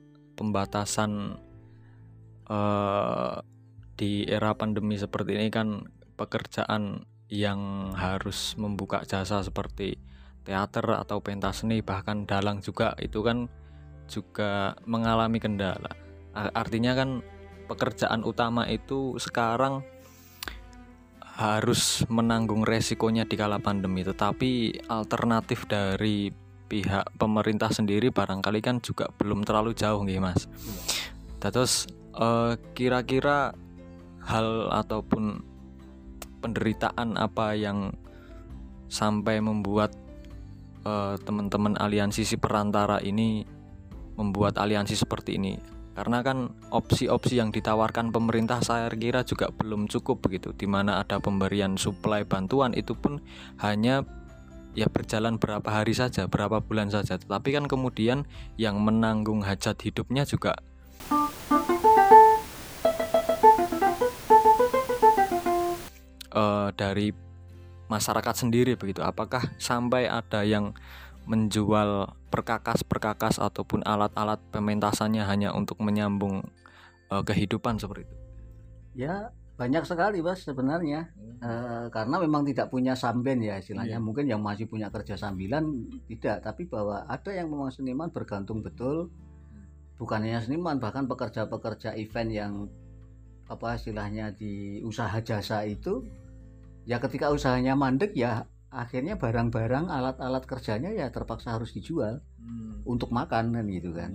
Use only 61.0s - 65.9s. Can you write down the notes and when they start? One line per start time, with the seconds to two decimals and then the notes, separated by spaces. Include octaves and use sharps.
61.11 D4
61.51 D4
61.55 E4
61.69 F4
61.84 A4
61.97 G4
62.11 A4
62.85 E5
62.99 E5
63.14 E5
63.29 E5
63.43 A4
63.58 F4
63.72 E4
63.81 G4
63.87 F4
64.01 B4
64.30 A4
64.45 A4
64.59 B4
64.73 C5
64.89 B4
65.02 A4
65.17 G4
65.31 F4
65.46 F4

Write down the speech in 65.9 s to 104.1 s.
uh, dari masyarakat sendiri begitu. Apakah sampai ada yang menjual perkakas-perkakas ataupun alat-alat pementasannya hanya untuk menyambung uh, kehidupan seperti itu? Ya banyak sekali bos sebenarnya hmm. e, karena memang tidak punya samben ya istilahnya yeah. mungkin yang masih punya kerja sambilan tidak tapi bahwa ada yang memang seniman bergantung betul hmm. bukannya seniman bahkan pekerja-pekerja event yang apa istilahnya di usaha jasa itu ya ketika usahanya mandek ya akhirnya barang-barang alat-alat kerjanya ya terpaksa harus dijual hmm. untuk makan kan gitu kan.